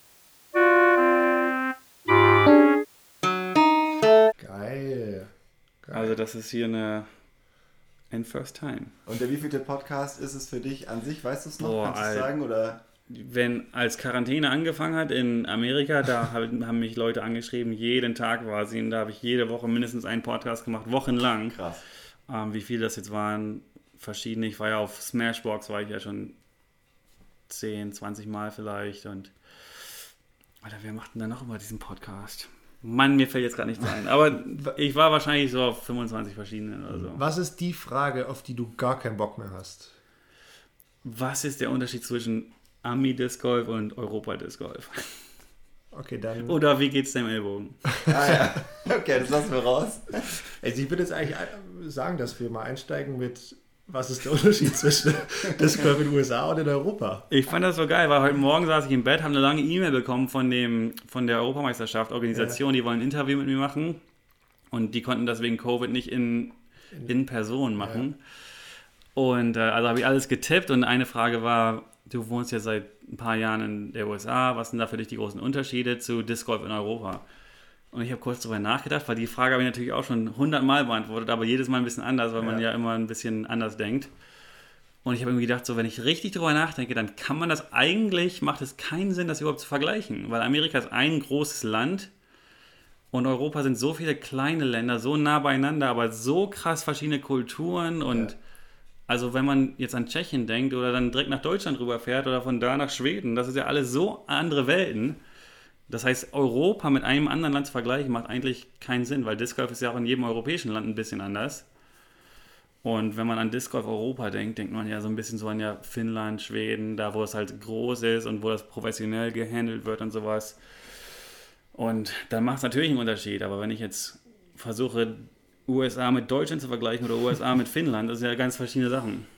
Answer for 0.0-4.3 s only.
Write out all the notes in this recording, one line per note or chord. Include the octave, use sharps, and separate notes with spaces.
F4 F#4 D5
C4
G#2 F4 G4 B5 D6
C#4 D4 G#4
F#3
D#4
A3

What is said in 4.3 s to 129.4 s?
Geil. geil. Also das ist hier eine ein First Time. Und der wievielte Podcast ist es für dich an sich? Weißt du es noch? Boah, Kannst du sagen? Oder? Wenn als Quarantäne angefangen hat in Amerika, da haben mich Leute angeschrieben, jeden Tag quasi, und da habe ich jede Woche mindestens einen Podcast gemacht, wochenlang. Krass. Ähm, wie viele das jetzt waren, verschiedene. Ich war ja auf Smashbox, war ich ja schon 10, 20 Mal vielleicht und Alter, wer macht denn da noch immer diesen Podcast? Mann, mir fällt jetzt gerade nichts ein. Aber ich war wahrscheinlich so auf 25 verschiedenen oder so. Was ist die Frage, auf die du gar keinen Bock mehr hast? Was ist der Unterschied zwischen Ami Disc Golf und Europa Disc Golf. Okay, dann. Oder wie geht's dem Ellbogen? ah ja, okay, das lassen wir raus. Also ich würde jetzt eigentlich sagen, dass wir mal einsteigen mit, was ist der Unterschied zwischen Disc Golf in den USA und in Europa? Ich fand das so geil, weil heute Morgen saß ich im Bett, habe eine lange E-Mail bekommen von, dem, von der Europameisterschaft, Organisation, ja. die wollen ein Interview mit mir machen und die konnten das wegen Covid nicht in, in Person machen. Ja. Und äh, also habe ich alles getippt und eine Frage war, du wohnst ja seit ein paar Jahren in der USA, was sind da für dich die großen Unterschiede zu Disc Golf in Europa? Und ich habe kurz darüber nachgedacht, weil die Frage habe ich natürlich auch schon hundertmal beantwortet, aber jedes Mal ein bisschen anders, weil ja. man ja immer ein bisschen anders denkt. Und ich habe irgendwie gedacht, so wenn ich richtig darüber nachdenke, dann kann man das eigentlich, macht es keinen Sinn, das überhaupt zu vergleichen, weil Amerika ist ein großes Land und Europa sind so viele kleine Länder, so nah beieinander, aber so krass verschiedene Kulturen und ja also wenn man jetzt an Tschechien denkt oder dann direkt nach Deutschland rüberfährt oder von da nach Schweden, das ist ja alles so andere Welten. Das heißt, Europa mit einem anderen Land zu vergleichen, macht eigentlich keinen Sinn, weil Disc Golf ist ja auch in jedem europäischen Land ein bisschen anders. Und wenn man an Disc Golf Europa denkt, denkt man ja so ein bisschen so an ja Finnland, Schweden, da wo es halt groß ist und wo das professionell gehandelt wird und sowas. Und dann macht es natürlich einen Unterschied. Aber wenn ich jetzt versuche, USA mit Deutschland zu vergleichen oder USA mit Finnland, das sind ja ganz verschiedene Sachen.